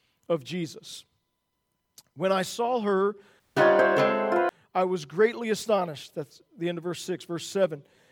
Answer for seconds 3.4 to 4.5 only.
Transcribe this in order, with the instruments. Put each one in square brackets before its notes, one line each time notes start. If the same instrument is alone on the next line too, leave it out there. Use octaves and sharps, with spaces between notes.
[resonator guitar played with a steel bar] G3 D#4 F4 [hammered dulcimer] C#5 F#5
[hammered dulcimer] C5 C#5 E5
[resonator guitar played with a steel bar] G#3 C4 A4
[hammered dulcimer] F4 B4